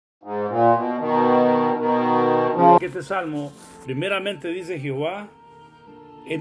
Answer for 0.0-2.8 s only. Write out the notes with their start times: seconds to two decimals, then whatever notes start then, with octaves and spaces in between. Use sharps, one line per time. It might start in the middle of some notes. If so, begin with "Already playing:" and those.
0.23 G#2
0.49 A#2
0.75 B2
1.00 B2 D#3
1.78 B2 D#3
2.55 C#3 F3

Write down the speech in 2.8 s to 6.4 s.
que este salmo primeramente dice Jehová es